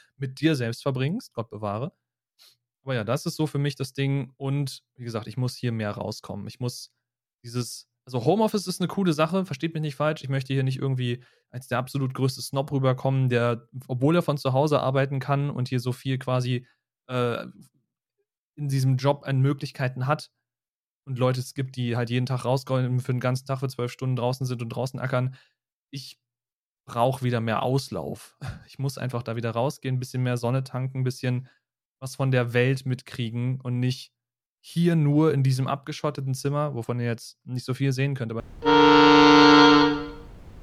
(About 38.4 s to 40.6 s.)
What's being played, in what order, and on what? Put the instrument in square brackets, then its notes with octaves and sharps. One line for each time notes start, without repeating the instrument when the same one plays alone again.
[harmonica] D3 A#4